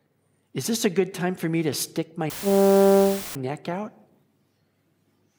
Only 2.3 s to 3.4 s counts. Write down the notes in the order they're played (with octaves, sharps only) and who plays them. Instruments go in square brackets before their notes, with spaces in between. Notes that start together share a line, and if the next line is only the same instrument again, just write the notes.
[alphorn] G3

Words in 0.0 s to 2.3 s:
Is this a good time for me to stick my